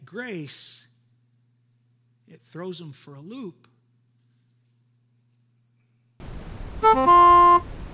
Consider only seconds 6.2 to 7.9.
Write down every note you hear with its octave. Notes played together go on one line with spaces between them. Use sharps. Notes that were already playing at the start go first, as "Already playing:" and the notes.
A4
C4
F4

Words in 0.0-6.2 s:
grace, it throws them for a loop.